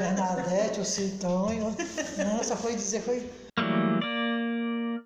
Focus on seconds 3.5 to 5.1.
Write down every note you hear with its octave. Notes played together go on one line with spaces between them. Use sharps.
E3 F#3 G3 A3 A#3
A#3 D5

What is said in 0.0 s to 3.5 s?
Bernadette, o Citonho. Não, só foi dizer, foi,